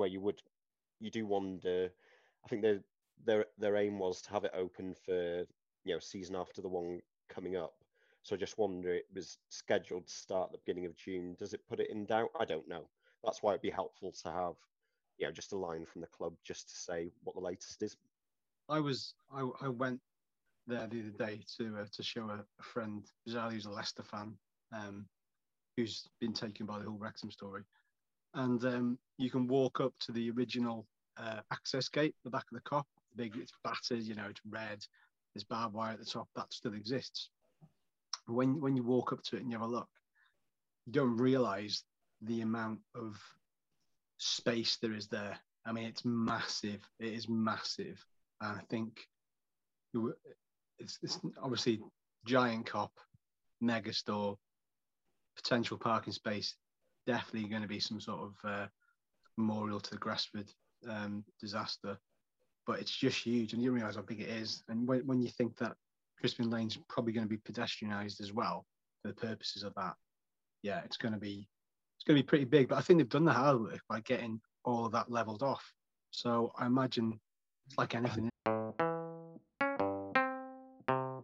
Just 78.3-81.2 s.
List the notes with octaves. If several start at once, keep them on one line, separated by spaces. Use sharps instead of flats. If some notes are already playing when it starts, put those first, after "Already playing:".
A2
E3
C#4
G2
C4
C3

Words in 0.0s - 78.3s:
where you would, you do wonder. I think their their their aim was to have it open for you know season after the one coming up. So I just wonder it was scheduled to start the beginning of June. Does it put it in doubt? I don't know. That's why it'd be helpful to have, you know, just a line from the club just to say what the latest is. I was I, I went there the other day to uh, to show a, a friend Bizarrely who's a Leicester fan, um, who's been taken by the whole Wrexham story, and um, you can walk up to the original uh, access gate, the back of the cop. Big, it's battered, you know, it's red. There's barbed wire at the top. That still exists. When when you walk up to it and you have a look, you don't realise the amount of space there is there. I mean, it's massive. It is massive. And I think it's, it's obviously giant cop, mega store, potential parking space. Definitely going to be some sort of uh, memorial to the Gresford um, disaster. But it's just huge, and you realise how big it is. And when, when you think that Crispin Lane's probably going to be pedestrianised as well for the purposes of that, yeah, it's going to be it's going to be pretty big. But I think they've done the hard work by getting all of that levelled off. So I imagine it's like anything.